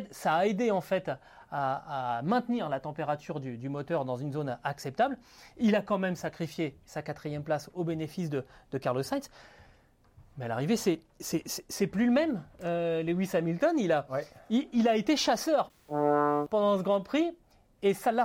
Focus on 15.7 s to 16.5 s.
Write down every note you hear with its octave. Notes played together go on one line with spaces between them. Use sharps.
D3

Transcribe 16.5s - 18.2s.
pendant ce Grand Prix et ça l'a